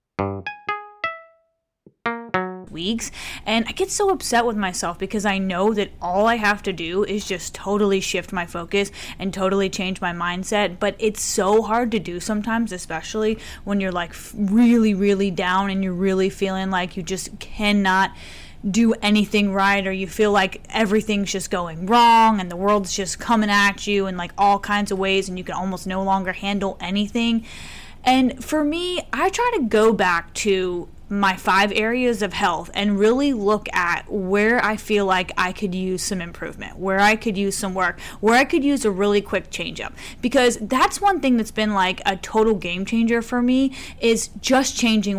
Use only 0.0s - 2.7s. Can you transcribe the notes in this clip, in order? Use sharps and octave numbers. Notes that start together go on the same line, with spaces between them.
G2
G#5
G#4
E5
A#3
F#3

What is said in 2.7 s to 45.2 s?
weeks. And and I get so upset with myself because I know that all I have to do is just totally shift my focus and totally change my mindset. But it's so hard to do sometimes, especially when you're like really, really down and you're really feeling like you just cannot do anything right or you feel like everything's just going wrong and the world's just coming at you in like all kinds of ways and you can almost no longer handle anything. And for me, I try to go back to my five areas of health and really look at where I feel like I could use some improvement, where I could use some work, where I could use a really quick change up. Because that's one thing that's been like a total game changer for me is just changing